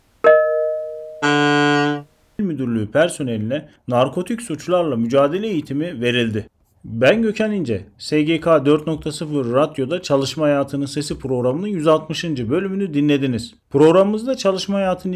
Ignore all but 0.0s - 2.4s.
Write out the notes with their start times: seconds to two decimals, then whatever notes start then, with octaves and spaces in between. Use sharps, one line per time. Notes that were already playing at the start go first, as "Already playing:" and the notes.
0.24 A#4 D#5
1.23 D3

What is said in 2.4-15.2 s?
Müdürlüğü personeline narkotik suçlarla mücadele eğitimi verildi. Ben Gökhan İnce. SGK 4.0 Radyo'da Çalışma Hayatının Sesi programının 160. bölümünü dinlediniz. Programımızda çalışma hayatına